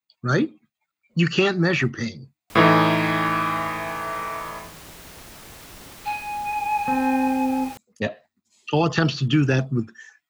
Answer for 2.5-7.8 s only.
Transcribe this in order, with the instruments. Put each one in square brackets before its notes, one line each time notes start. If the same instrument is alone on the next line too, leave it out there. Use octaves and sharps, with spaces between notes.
[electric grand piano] A2 E3 D#4
[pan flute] G#5
[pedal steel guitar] C4